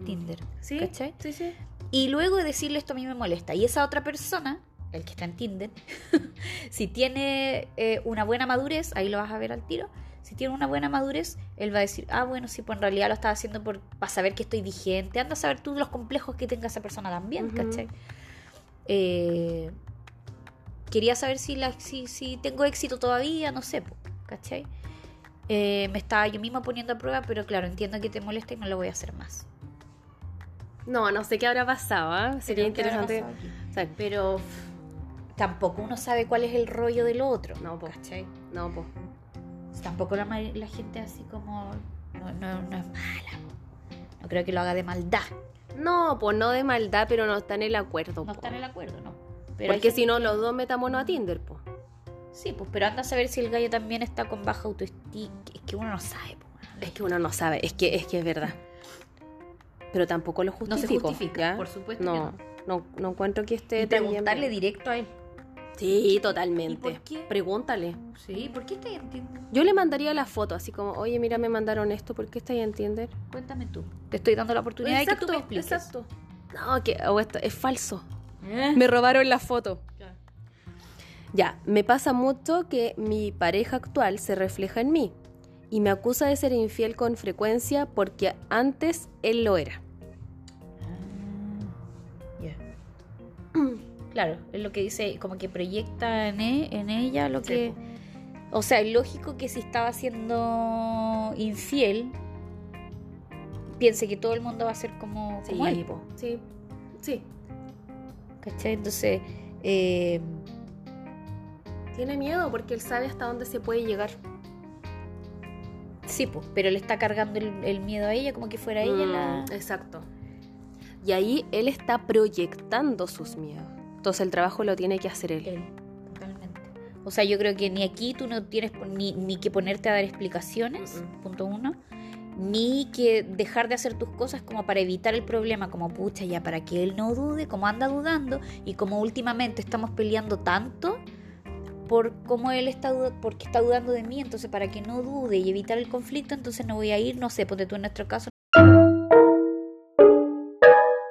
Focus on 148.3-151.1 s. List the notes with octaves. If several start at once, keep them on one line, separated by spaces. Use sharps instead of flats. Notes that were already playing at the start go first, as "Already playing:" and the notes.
G2 E4 E5 F6
E4 A#4
D4 G#4
B4 D5 D#5 G#5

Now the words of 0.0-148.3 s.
Tinder? Sí. ¿Cachai? Sí, sí. Y luego de decirle esto a mí me molesta. Y esa otra persona, el que está en Tinder, si tiene eh, una buena madurez, ahí lo vas a ver al tiro. Si tiene una buena madurez, él va a decir, ah, bueno, sí, pues en realidad lo estaba haciendo por, para saber que estoy vigente. Anda a saber tú los complejos que tenga esa persona también, Ujú. ¿cachai? Eh, quería saber si, la, si, si tengo éxito todavía, no sé, po, ¿cachai? Eh, me estaba yo misma poniendo a prueba, pero claro, entiendo que te molesta y no lo voy a hacer más. No, no sé qué habrá pasado, ¿ah? Sería Pero, ¿qué habrá interesante. pasado Pero tampoco uno sabe cuál es el rollo del otro. No, po. ¿cachai? no, pues. Tampoco la, la gente así como. No, no, no es mala. po. No creo que lo haga de maldad. No, pues no de maldad, pero no está en el acuerdo. No po. está en el acuerdo, ¿no? Pero Porque si no, los dos metámonos a Tinder, pues. Sí, pues, pero anda a saber si el gallo también está con baja autoestima. Es que uno no sabe. Es que uno no sabe, es que es que es verdad. Pero tampoco lo No justifico. se justifica, ¿ya? por supuesto No, que no, no encuentro que esté Y bien preguntarle visto. directo a él. Sí, totalmente. ¿Y por qué? Pregúntale. Sí, ¿por qué está en Tinder? Yo le mandaría la foto, así como, oye, mira, me mandaron esto, ¿por qué estáis en Tinder? Cuéntame tú. Te estoy dando la oportunidad de que tú me expliques. exacto. No, que o esto es falso. Eh. Me robaron la foto. Ya, me pasa mucho que mi pareja actual se refleja en mí y me acusa de ser infiel con frecuencia porque antes él lo era. Ah, ya. Claro, es lo que dice, como que proyecta en, e- en ella lo Sí, que... O sea, es lógico que si estaba siendo infiel, piense que todo el mundo va a ser como, como él, po, sí, sí. ¿cachai? Entonces, Eh, Tiene miedo porque él sabe hasta dónde se puede llegar. sí, pues, pero le está cargando el, el miedo a ella como que fuera ella la... Mm, Exacto. Y ahí él está proyectando sus miedos. Entonces el trabajo lo tiene que hacer él. Él, totalmente. O sea, yo creo que ni aquí tú no tienes ni, ni que ponerte a dar explicaciones, punto uno, ni que dejar de hacer tus cosas como para evitar el problema, como pucha, ya para que él no dude, como anda dudando, y como últimamente estamos peleando tanto por cómo él está porque está dudando de mí, entonces para que no dude y evitar el conflicto, entonces no voy a ir, no sé, ponte tú en nuestro caso,